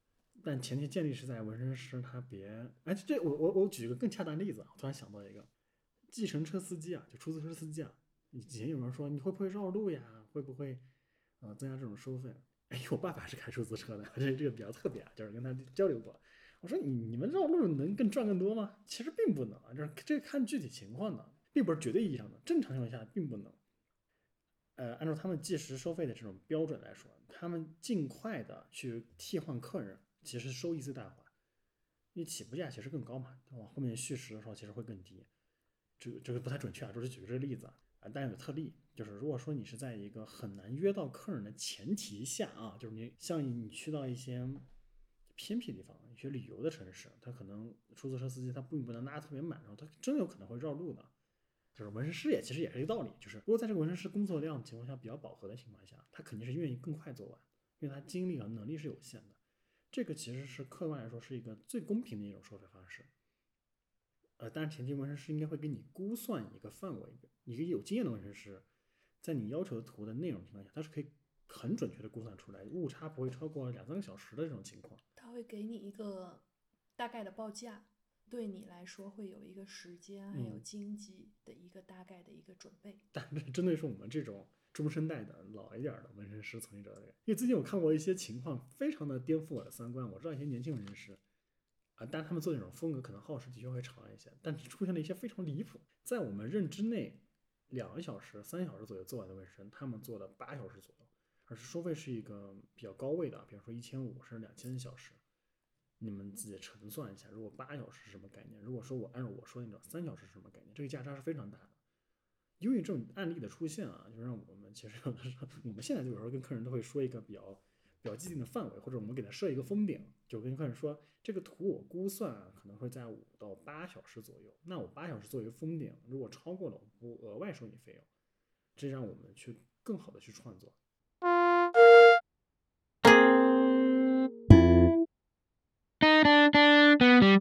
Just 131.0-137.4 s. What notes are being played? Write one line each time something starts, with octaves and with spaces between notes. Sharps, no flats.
F4
A#4 F5
A#3 C4 G#4
F2 E4
D#4
D4
D4
B3
G3